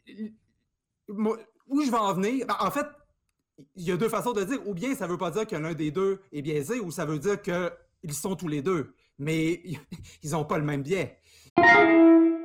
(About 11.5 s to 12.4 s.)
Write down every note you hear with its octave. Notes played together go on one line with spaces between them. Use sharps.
F4
A#5
F5
G#4
E4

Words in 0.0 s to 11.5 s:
où je vais en venir. ben, en fait, il y a deux façons de dire. Ou bien ça veut pas dire que l'un des deux est biaisé, ou ça veut dire que ils sont tous les deux, mais ils ont pas le même biais.